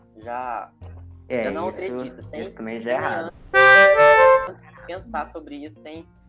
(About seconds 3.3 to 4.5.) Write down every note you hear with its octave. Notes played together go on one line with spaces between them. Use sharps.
G4 C5
D5
A4 D5
C5